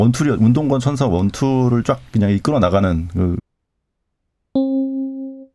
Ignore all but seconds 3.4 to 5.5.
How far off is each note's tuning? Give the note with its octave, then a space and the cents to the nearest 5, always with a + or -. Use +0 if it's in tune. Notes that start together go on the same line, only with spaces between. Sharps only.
C4 +40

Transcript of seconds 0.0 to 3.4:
원투리 운동권 천사 원투를 쫙 그냥 이끌어 나가는 그